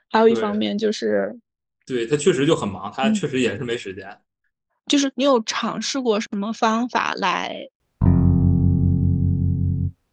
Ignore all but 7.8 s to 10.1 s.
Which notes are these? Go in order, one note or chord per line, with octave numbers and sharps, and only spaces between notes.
F#1 F2